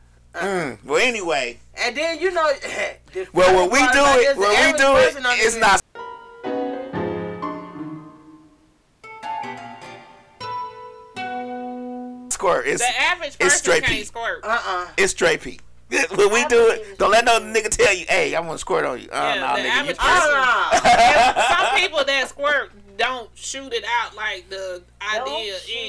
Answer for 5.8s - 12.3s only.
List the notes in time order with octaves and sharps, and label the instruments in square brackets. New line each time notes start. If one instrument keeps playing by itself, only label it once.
[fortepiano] A#4 B5
B3 C#4 D#4 F#4 B4
C5
F2 G#2 F3 G#3
D4 D#4 C6 C#6
D3 D#3
[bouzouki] A4
D4 C#5 F5 G#5
B3 C4 F#4 G4
A#2 F5
F3 D4 F4 G4
[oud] A4 B4
[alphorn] B3 [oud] F#4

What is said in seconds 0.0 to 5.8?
Mm. Well, anyway, And then you know. well when we do it, it, is when we do it, person don't it's not